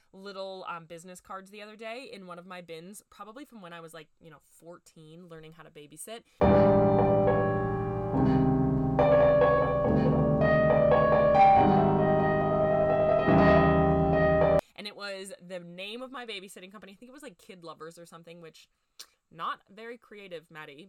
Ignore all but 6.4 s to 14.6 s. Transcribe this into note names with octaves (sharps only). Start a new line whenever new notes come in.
A#1 G#2 E3 G3 D5
D5
C#5
C#2 C3 D#3 G3
D5
C#5
D5
C#5
C#5
D5
D2 C3 D#3 G3 C#5
C#5
D5
D#5
D5
C#5
D5
G5
G#1 G#2 D#3 G3 F#5
E5
D#5
D#5
D#5
E5
D#5
E5
D#5
E5
D#5
E5
D#5
D#2 C#3 E3 G3 E5
D#5
E5
D#5
D#5
D5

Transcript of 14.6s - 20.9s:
And it was the name of my babysitting company. I think it was like Kid Lovers or something, which not very creative, Maddie.